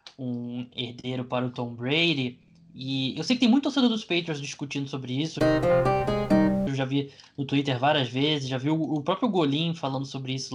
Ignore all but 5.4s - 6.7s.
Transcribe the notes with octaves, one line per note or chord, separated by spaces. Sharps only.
C3 D#3 D#4
F3 F4
C3
G3 G4
C4
G#3 G#4
D#3 G3 D#4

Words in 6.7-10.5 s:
Eu já vi no Twitter várias vezes, já vi o, próprio Golim falando sobre isso